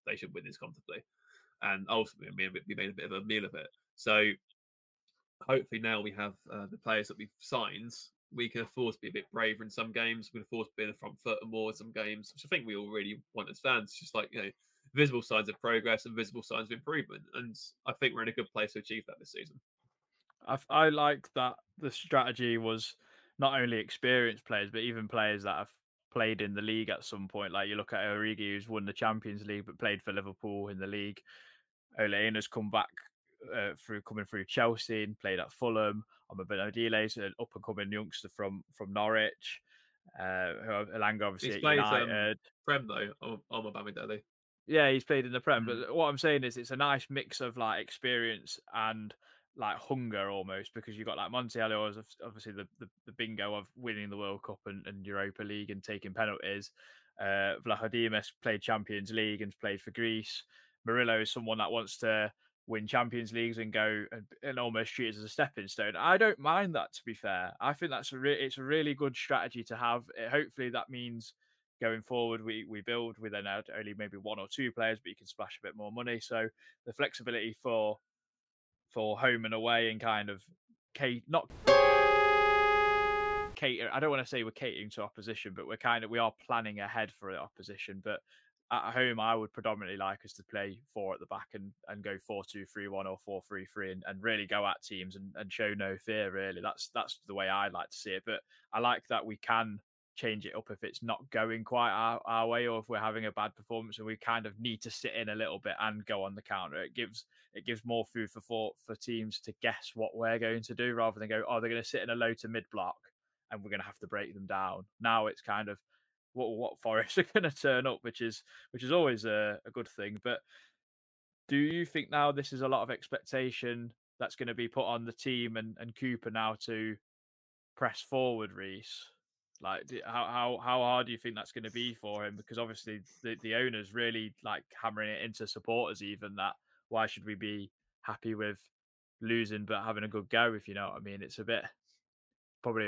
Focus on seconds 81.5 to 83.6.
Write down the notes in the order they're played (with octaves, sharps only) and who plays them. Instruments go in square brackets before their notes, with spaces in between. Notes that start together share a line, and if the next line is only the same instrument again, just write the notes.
[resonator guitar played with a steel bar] G4 C5 C#5 [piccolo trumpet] G#4